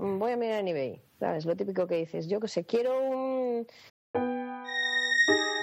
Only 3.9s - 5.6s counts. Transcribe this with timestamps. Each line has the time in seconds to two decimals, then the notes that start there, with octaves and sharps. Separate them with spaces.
4.15 B3 G5
4.63 A#6
5.28 D#4 G4 G#4